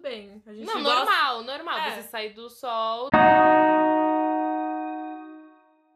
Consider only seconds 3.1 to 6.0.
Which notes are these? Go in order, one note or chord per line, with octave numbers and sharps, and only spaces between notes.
D#4 F#4 D#6